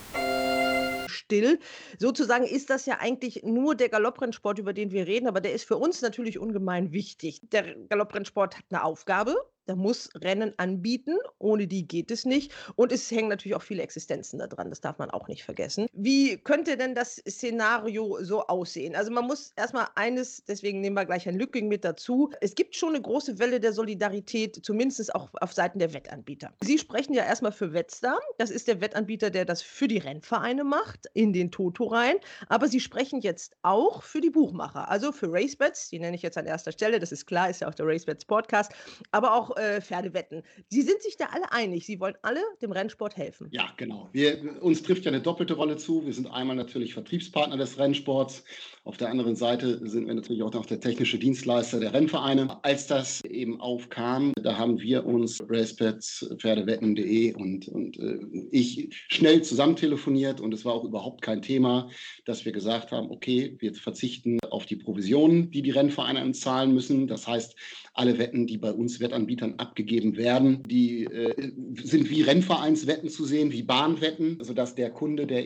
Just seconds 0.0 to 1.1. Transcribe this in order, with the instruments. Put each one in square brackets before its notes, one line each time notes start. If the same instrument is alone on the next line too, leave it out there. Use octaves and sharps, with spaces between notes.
[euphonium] C3 [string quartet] F5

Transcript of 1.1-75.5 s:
still. Sozusagen ist das ja eigentlich nur der Galopprennsport, über den wir reden, aber der ist für uns natürlich ungemein wichtig. Der Galopprennsport hat eine Aufgabe, der muss Rennen anbieten, ohne die geht es nicht. Und es hängen natürlich auch viele Existenzen da dran, das darf man auch nicht vergessen. Wie könnte denn das Szenario so aussehen? Also man muss erstmal eines, deswegen nehmen wir gleich Herrn Lücking mit dazu. Es gibt schon eine große Welle der Solidarität, zumindest auch auf Seiten der Wettanbieter. Sie sprechen ja erstmal für Wettstar. Das ist der Wettanbieter, der das für die Rennvereine macht, in den Toto rein. Aber Sie sprechen jetzt auch für die Buchmacher, also für Racebets, die nenne ich jetzt an erster Stelle, das ist klar, ist ja auch der Racebets Podcast, aber auch äh, Pferdewetten. Sie sind sich da alle einig. Sie wollen alle dem Rennsport helfen. Ja, genau. Wir, uns trifft ja eine doppelte Rolle zu. Wir sind einmal natürlich Vertriebspartner des Rennsports. Auf der anderen Seite sind wir natürlich auch noch der technische Dienstleister der Rennvereine. Als das eben aufkam, da haben wir uns Racebets, Pferdewetten.de und, und äh, ich schnell zusammen telefoniert und es war auch überhaupt kein Thema, dass wir gesagt haben, okay, wir verzichten auf die Provisionen, die die Rennvereine zahlen müssen. Das heißt, alle Wetten, die bei uns Wettanbietern abgegeben werden, die äh, sind wie Rennvereinswetten zu sehen, wie Bahnwetten, sodass der Kunde, der